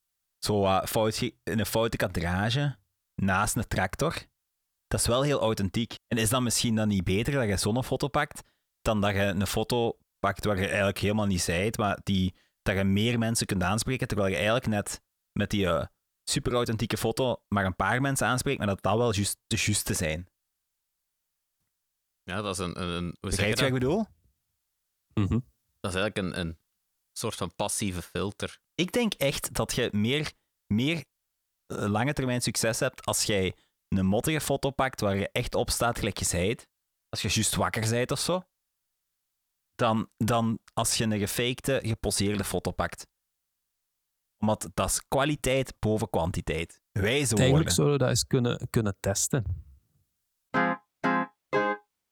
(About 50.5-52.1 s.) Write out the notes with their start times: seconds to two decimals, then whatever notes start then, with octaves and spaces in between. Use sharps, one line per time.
50.54 F3 G#3 C4
51.04 F3 G#3 C4
51.53 G#3 D#4 G#4 C5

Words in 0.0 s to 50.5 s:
zo uh, fout, in een foute kadrage, naast een tractor. Dat is wel heel authentiek. En is dan misschien dan niet beter dat je zo'n foto pakt, dan dat je een foto pakt waar je eigenlijk helemaal niet zijt, maar die, dat je meer mensen kunt aanspreken, terwijl je eigenlijk net met die uh, super authentieke foto maar een paar mensen aanspreekt, maar dat dat wel just, de juiste zijn. Ja, dat is een... een, hoe zeg je wat ik bedoel? Mm -hmm. Dat is eigenlijk een, een soort van passieve filter. Ik denk echt dat je meer, meer eh, lange termijn succes hebt als jij een mottige foto pakt waar je echt op staat gelijk je zijt. Als je juist wakker bent of zo. Dan, dan als je een gefakte, geposeerde foto pakt omdat dat is kwaliteit boven kwantiteit. Wijze worden. Eigenlijk zouden we dat eens kunnen, kunnen testen.